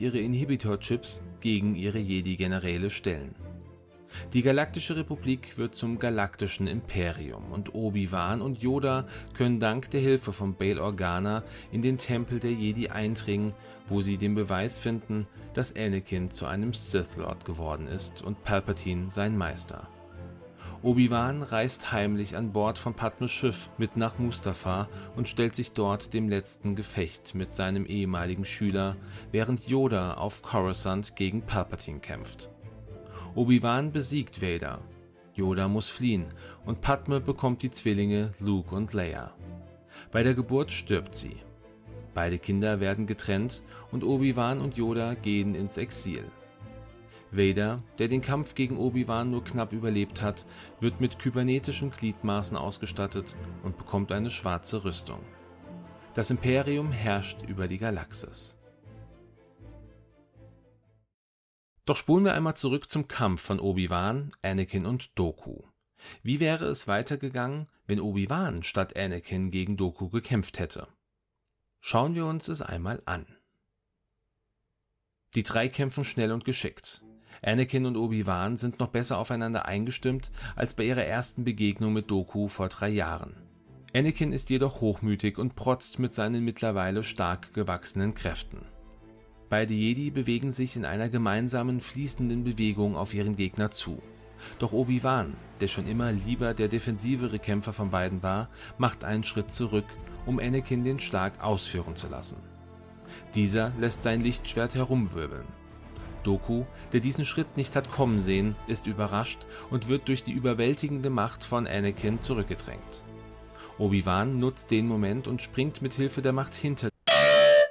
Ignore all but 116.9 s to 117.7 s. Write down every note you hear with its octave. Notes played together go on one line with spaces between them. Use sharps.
D5 E5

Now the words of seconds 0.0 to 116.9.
ihre Inhibitor-Chips gegen ihre Jedi-Generäle stellen. Die Galaktische Republik wird zum Galaktischen Imperium und Obi-Wan und Yoda können dank der Hilfe von Bail Organa in den Tempel der Jedi eindringen, wo sie den Beweis finden, dass Anakin zu einem Sith Lord geworden ist und Palpatine sein Meister. Obi-Wan reist heimlich an Bord von Padmes Schiff mit nach Mustafar und stellt sich dort dem letzten Gefecht mit seinem ehemaligen Schüler, während Yoda auf Coruscant gegen Palpatine kämpft Obi-Wan besiegt Vader. Yoda muss fliehen und Padme bekommt die Zwillinge Luke und Leia. Bei der Geburt stirbt sie. Beide Kinder werden getrennt und Obi-Wan und Yoda gehen ins Exil. Vader, der den Kampf gegen Obi-Wan nur knapp überlebt hat, wird mit kybernetischen Gliedmaßen ausgestattet und bekommt eine schwarze Rüstung. Das Imperium herrscht über die Galaxis. Doch spulen wir einmal zurück zum Kampf von Obi-Wan, Anakin und Doku. Wie wäre es weitergegangen, wenn Obi-Wan statt Anakin gegen Doku gekämpft hätte? Schauen wir uns es einmal an. Die drei kämpfen schnell und geschickt. Anakin und Obi-Wan sind noch besser aufeinander eingestimmt als bei ihrer ersten Begegnung mit Doku vor drei Jahren. Anakin ist jedoch hochmütig und protzt mit seinen mittlerweile stark gewachsenen Kräften. Beide Jedi bewegen sich in einer gemeinsamen fließenden Bewegung auf ihren Gegner zu. Doch Obi-Wan, der schon immer lieber der defensivere Kämpfer von beiden war, macht einen Schritt zurück, um Anakin den Schlag ausführen zu lassen. Dieser lässt sein Lichtschwert herumwirbeln. Doku, der diesen Schritt nicht hat kommen sehen, ist überrascht und wird durch die überwältigende Macht von Anakin zurückgedrängt. Obi-Wan nutzt den Moment und springt mit Hilfe der Macht hinter